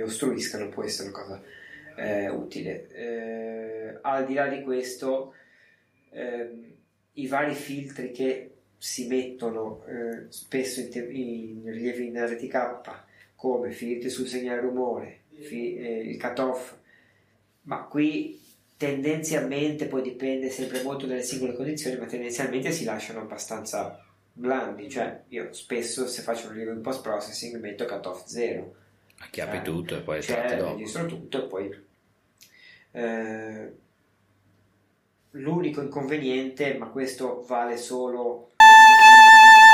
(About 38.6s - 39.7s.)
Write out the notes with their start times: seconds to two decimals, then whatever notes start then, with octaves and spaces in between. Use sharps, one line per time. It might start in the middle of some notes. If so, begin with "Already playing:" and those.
Already playing: A5
39.01 A5